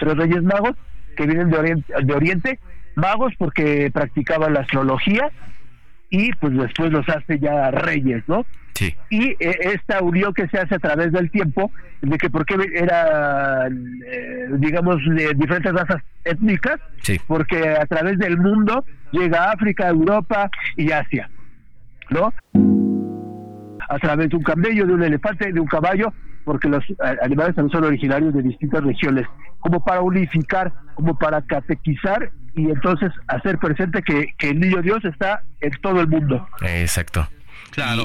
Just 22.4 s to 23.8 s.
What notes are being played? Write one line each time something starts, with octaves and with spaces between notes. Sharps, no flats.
G#2 F3 G#3 A#3 C4